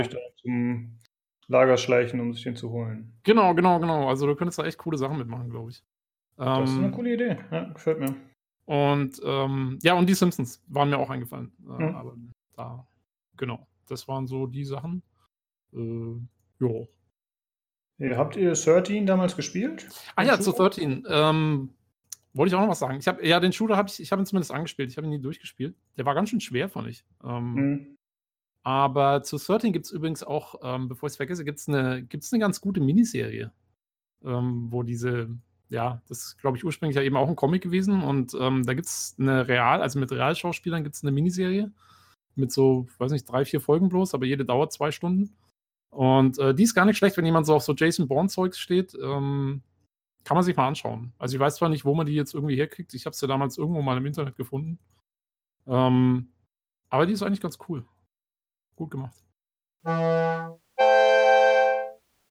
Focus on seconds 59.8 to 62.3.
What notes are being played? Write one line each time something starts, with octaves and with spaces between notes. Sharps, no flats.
E3
A3 C5 G5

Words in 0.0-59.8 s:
er sich da zum Lager schleichen, um sich den zu holen. Genau, genau, genau. Also du könntest da echt coole Sachen mitmachen, glaube ich. Das ist eine ähm, coole Idee. Ja, gefällt mir. Und ähm, ja, und die Simpsons waren mir auch eingefallen. Äh, hm. Aber da, genau. Das waren so die Sachen. Äh, jo. Ja, habt ihr 13 damals gespielt? Ah ja, zu 13. Ähm, wollte ich auch noch was sagen. Ich habe ja den Shooter habe ich, ich habe ihn zumindest angespielt. Ich habe ihn nie durchgespielt. Der war ganz schön schwer, fand ich. Ähm, hm. Aber zu 13 gibt es übrigens auch, ähm, bevor ich es vergesse, gibt es eine, gibt's eine ganz gute Miniserie, ähm, wo diese, ja, das ist, glaube ich, ursprünglich ja eben auch ein Comic gewesen und ähm, da gibt es eine Real, also mit Realschauspielern gibt es eine Miniserie mit so, weiß nicht, drei, vier Folgen bloß, aber jede dauert zwei Stunden. Und äh, die ist gar nicht schlecht, wenn jemand so auf so Jason Bourne-Zeugs steht. Ähm, kann man sich mal anschauen. Also ich weiß zwar nicht, wo man die jetzt irgendwie herkriegt. Ich habe sie ja damals irgendwo mal im Internet gefunden. Ähm, aber die ist eigentlich ganz cool gut gemacht.